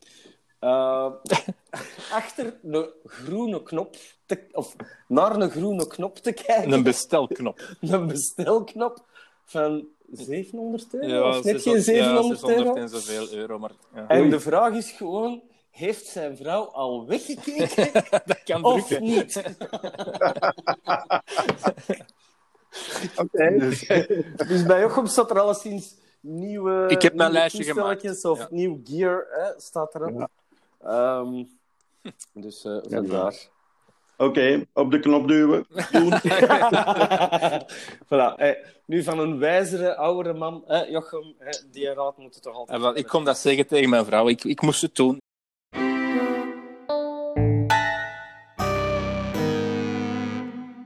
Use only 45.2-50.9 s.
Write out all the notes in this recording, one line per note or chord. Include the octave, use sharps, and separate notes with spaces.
C4 E4 G4
B3
D4
A1 D3
E5 G#5 A5 F#6 A#6
C2 G2 D#4 F#4 G4 D5
G#2 D#3 B3 B4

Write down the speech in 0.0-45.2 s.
eh, achter een groene knop, te, of naar een groene knop te kijken. Een bestelknop. Een bestelknop van 700 euro, Ja, of net 600 geen 700 ja, 600 euro. en zoveel euro, maar... Ja. En de vraag is gewoon, heeft zijn vrouw al weggekeken Dat kan of drukken. niet? Oké. Dus bij Jochem staat er alleszins nieuwe, Ik heb mijn lijstje gemaakt, of ja. nieuw gear hè, staat erop. Ehm, dus eh, vandaar. Oké, op de knop duwen. Doen. voilà. eh, nu van een wijzere, oudere man, hè, Jochem, hè, die raad moet het toch altijd... En wel, ik kon dat zeggen tegen mijn vrouw. Ik, ik moest het doen.